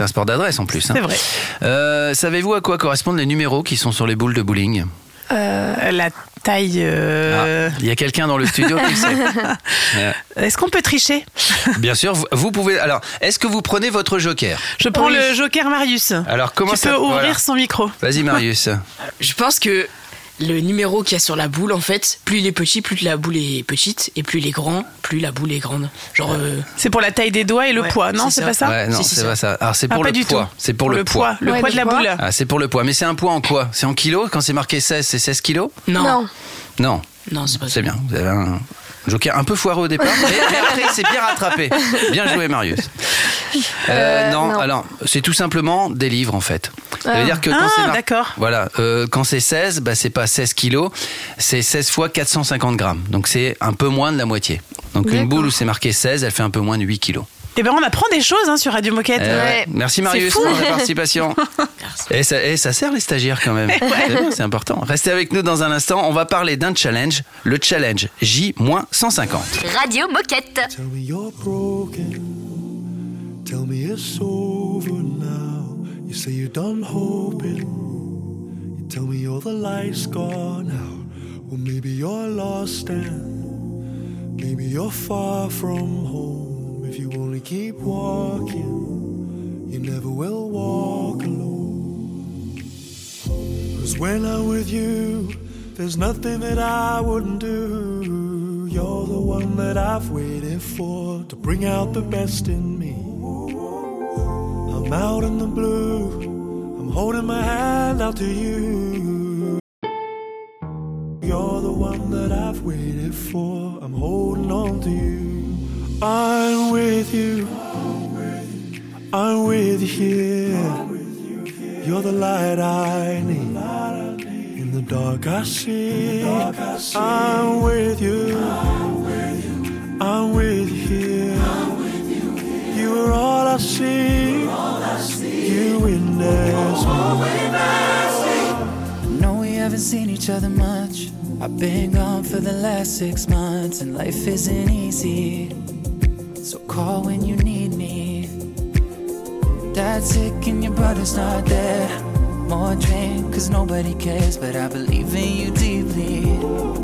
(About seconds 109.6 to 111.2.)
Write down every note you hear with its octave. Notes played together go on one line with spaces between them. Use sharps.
A4
D#2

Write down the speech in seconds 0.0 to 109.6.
c'est un sport d'adresse en plus. hein. C'est vrai. Euh, Savez-vous à quoi correspondent les numéros qui sont sur les boules de bowling? Euh, la taille. euh, Ah, Il y a quelqu'un dans le studio qui sait. Est-ce qu'on peut tricher Bien sûr, vous, vous pouvez. Alors, est-ce que vous prenez votre joker Je prends Oui. le joker Marius. Alors, comment tu ça peux ouvrir voilà. son micro. Vas-y, Marius. Je pense que le numéro qu'il y a sur la boule, en fait, plus il est petit, plus la boule est petite, et plus il est grand, plus la boule est grande. Genre, euh, C'est pour la taille des doigts et le Ouais, poids, non c'est pas ça Ouais, non, c'est pas ça. Alors, c'est Ah, pour le poids. C'est pour, le, poids. Le Ouais, poids de la boule. Ah, c'est pour le poids. Mais c'est un poids en quoi? C'est en kilos? Quand c'est marqué 16, c'est 16 kilos? Non, Non. non, Non. c'est pas ça. C'est bien. Vous avez un joker un peu foireux au départ, mais, après, c'est bien rattrapé. Bien joué, Marius. Euh, Euh, non, non. alors, c'est tout simplement des livres, en fait. Ça veut Ah. dire que quand Ah, c'est mar-. Voilà, euh, quand c'est 16, bah, c'est pas 16 kilos, c'est 16 fois 450 grammes. Donc c'est un peu moins de la moitié. Donc une boule où c'est marqué 16, elle fait un peu moins de 8 kilos. Eh ben, on apprend des choses hein, sur Radio Moquette. Eh ouais. Merci Marius pour ta participation. Et ça, et ça sert les stagiaires quand même. C'est bien, C'est important. Restez avec nous dans un instant. On va parler d'un challenge, le challenge J-150. Radio Moquette. Tell me you're broken. Tell me it's over now. You say you're done hoping. You tell me all the lights gone out. Well, maybe you're lost and maybe you're far from home. If you only keep walking, you never will walk alone. Cause when I'm with you, there's nothing that I wouldn't do. You're the one that I've waited for to bring out the best in me. I'm out in the blue, I'm holding my hand out to you.